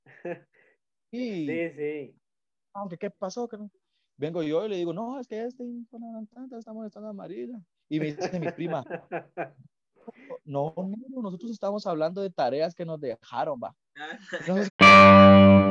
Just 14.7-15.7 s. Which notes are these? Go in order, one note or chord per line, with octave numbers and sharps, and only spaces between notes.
G2 D5